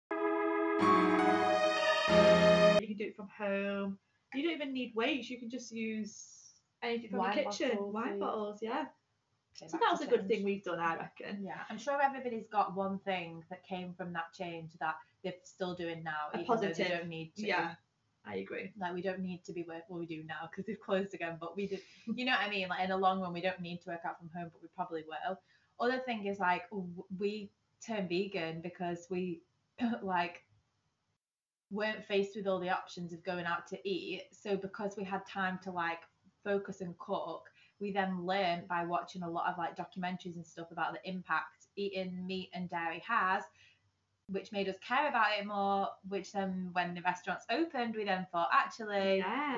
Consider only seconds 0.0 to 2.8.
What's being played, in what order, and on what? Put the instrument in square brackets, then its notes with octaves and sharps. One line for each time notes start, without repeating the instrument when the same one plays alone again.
[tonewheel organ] E4 G#4
[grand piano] G#2 F#3 C#6
[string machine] D#5 [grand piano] F#5
[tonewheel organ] D5 A#5
[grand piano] F1 F3 [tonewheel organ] G#3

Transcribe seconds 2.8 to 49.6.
You can do it from home. You don't even need weights. You can just use anything from Wine the kitchen. bottles, Wine bottles, yeah. So that was a good thing we've done, I reckon. Yeah, I'm sure everybody's got one thing that came from that change that they're still doing now, A even though positive. they don't need to. Yeah, I agree. Like we don't need to be work. Well, we do now because they've closed again. But we did. You know what I mean? Like in the long run, we don't need to work out from home, but we probably will. Other thing is like we turned vegan because we like weren't faced with all the options of going out to eat. So because we had time to like focus and cook, we then learned by watching a lot of like documentaries and stuff about the impact eating meat and dairy has, which made us care about it more. Which then, when the restaurants opened, we then thought, actually, Yeah.